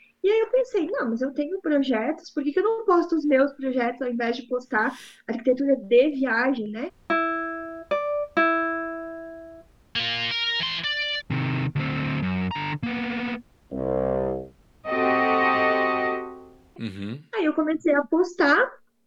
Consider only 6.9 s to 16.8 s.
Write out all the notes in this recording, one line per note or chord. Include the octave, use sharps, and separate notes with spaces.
E4
D5
E4
A#3 F4
A#4
E3 C6
D5
C3 D#3
D2 C4
F#2
D3 A#5
A#3 B3
C2
C4 F#4 G4 A4 D#5